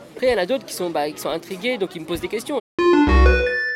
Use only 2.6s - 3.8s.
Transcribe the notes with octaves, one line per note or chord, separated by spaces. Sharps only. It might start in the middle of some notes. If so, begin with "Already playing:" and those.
F4
D4
C2 F#4
B4
A6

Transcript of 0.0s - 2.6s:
Après, il y en a d'autres qui sont, bah, qui sont intrigués, donc ils me posent des questions.